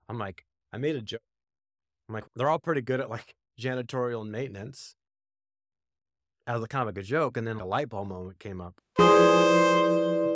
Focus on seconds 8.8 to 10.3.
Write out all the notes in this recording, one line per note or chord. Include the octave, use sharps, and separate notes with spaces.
F3 E4 G#4 B4 C5 D5 D#6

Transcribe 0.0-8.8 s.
I'm like, I made a joke. I'm like, they're all pretty good at like janitorial maintenance. As a kind of like a joke, and then a light bulb moment came up